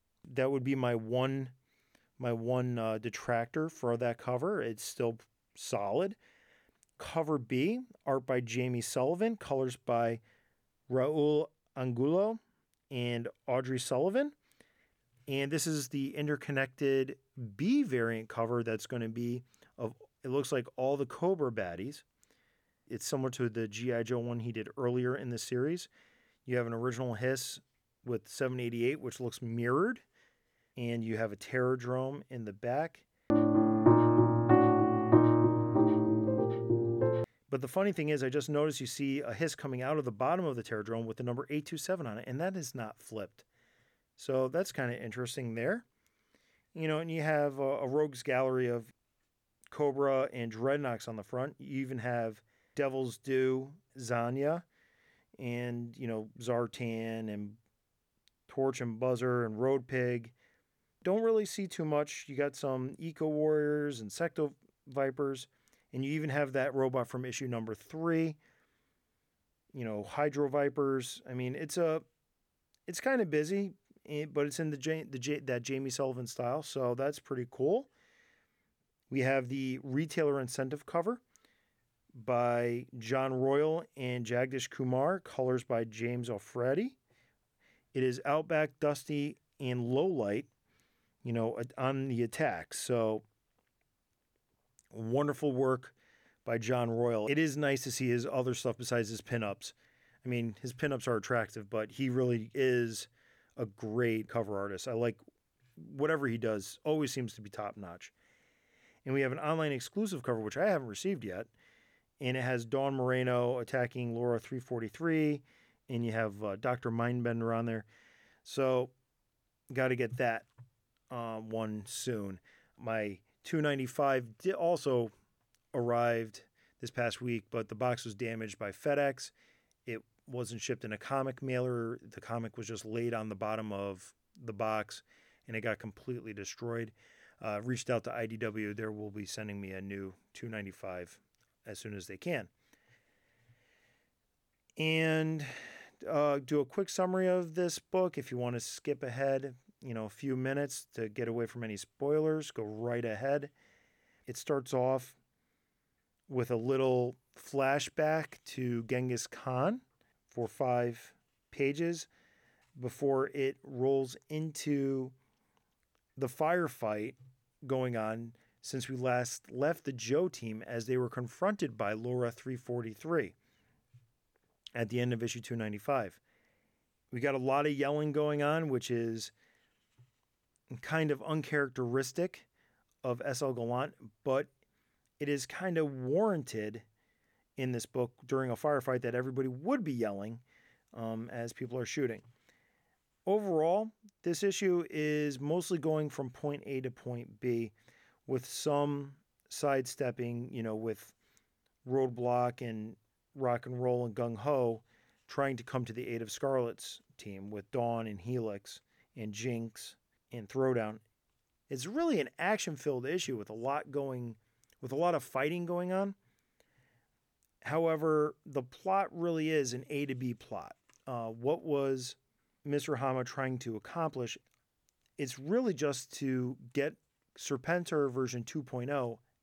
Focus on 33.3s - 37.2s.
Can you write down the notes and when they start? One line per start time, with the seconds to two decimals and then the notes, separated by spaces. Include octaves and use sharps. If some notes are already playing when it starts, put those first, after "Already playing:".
Already playing: A2 D4
33.55 A2
33.86 A#2 D#4
34.18 A#2
34.49 A2 D4 F#4
34.80 A2
35.12 A#2 D#4
35.44 A#2
35.75 A2 D#4 G4
36.06 A2
36.27 C5
36.38 A#2 G4 A#4
36.70 A#2
37.01 A#2 A4 C5